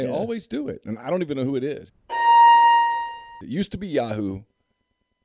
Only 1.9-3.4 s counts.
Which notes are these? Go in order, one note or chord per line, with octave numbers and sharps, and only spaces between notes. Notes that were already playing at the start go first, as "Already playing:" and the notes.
A#5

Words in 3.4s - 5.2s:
It used to be Yahoo,